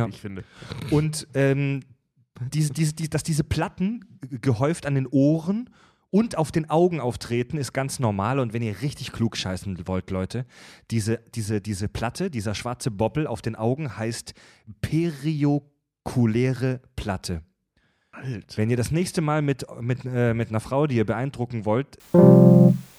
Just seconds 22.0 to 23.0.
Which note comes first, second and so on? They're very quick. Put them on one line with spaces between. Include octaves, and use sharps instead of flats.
F3 G3 C3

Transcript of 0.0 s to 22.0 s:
wie ich finde. Und ähm, diese, diese, die, dass diese Platten gehäuft an den Ohren und auf den Augen auftreten, ist ganz normal. Und wenn ihr richtig klug scheißen wollt, Leute, diese, diese, diese Platte, dieser schwarze Bobbel auf den Augen heißt periokuläre Platte. Alt. Wenn ihr das nächste Mal mit, mit, äh, mit einer Frau, die ihr beeindrucken wollt,